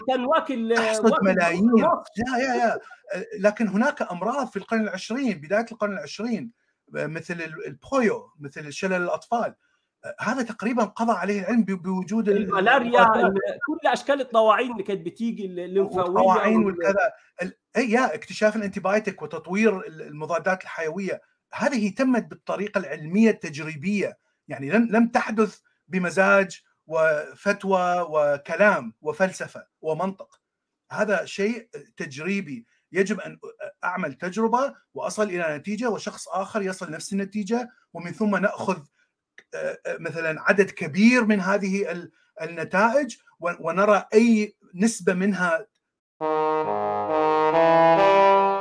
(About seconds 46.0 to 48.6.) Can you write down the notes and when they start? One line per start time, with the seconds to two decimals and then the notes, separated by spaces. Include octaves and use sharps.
46.21 D#3
46.65 G#2
47.09 D#3
47.53 E3
47.97 G3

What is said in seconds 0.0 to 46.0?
كان واكل تحصد واكل ملايين. مصر. يا يا يا. لكن هناك أمراض في القرن العشرين بداية القرن العشرين مثل البويو مثل شلل الأطفال. هذا تقريبا قضى عليه العلم بوجود الملاريا كل أشكال الطواعين اللي كانت بتيجي الليمفاوية الطواعين والكذا. أي اكتشاف الانتيبايوتيك وتطوير المضادات الحيوية. هذه تمت بالطريقة العلمية التجريبية. يعني لم لم تحدث بمزاج وفتوى وكلام وفلسفة ومنطق. هذا شيء تجريبي. يجب أن أعمل تجربة وأصل إلى نتيجة وشخص آخر يصل نفس النتيجة ومن ثم نأخذ مثلا عدد كبير من هذه النتائج ونرى أي نسبة منها